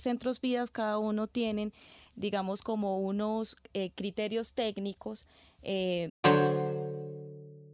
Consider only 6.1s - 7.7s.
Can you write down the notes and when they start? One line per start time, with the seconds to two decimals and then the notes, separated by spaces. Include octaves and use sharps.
6.24 D3 F#3 C5 C#5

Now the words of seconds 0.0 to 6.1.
centros vidas cada uno tienen, digamos, como unos eh, criterios técnicos eh,